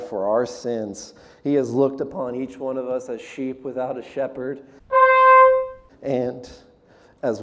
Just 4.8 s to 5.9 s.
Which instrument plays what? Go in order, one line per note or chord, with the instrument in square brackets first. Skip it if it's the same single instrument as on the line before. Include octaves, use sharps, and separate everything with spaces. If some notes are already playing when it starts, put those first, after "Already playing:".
[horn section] C5